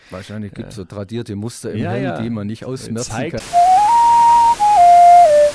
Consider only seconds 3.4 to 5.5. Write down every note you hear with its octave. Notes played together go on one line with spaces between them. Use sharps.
F5
F#5
G#5
A#5
G#5
F5
D#5
D5